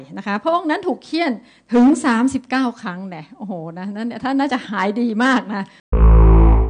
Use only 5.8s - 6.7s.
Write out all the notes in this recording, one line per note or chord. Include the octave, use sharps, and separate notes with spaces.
A1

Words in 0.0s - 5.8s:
นะคะพระองค์นั้นถูกเคี่ยนถึง 39 ครั้งเนี่ยโอ้โหนะนั้นท่านน่าจะหายดีมากนะ